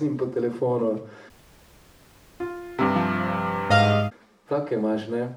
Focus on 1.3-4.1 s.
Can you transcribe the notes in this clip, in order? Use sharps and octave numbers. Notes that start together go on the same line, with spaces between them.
F4
G2 C3
F3
G#2 D#5 F5